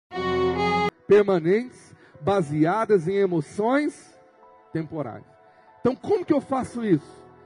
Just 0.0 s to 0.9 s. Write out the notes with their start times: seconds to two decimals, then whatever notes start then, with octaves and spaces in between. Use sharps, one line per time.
0.13 F2 C3 F#3 F#4
0.58 G#4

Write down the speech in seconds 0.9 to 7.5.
permanentes baseadas em emoções temporárias. Então, como que eu faço isso?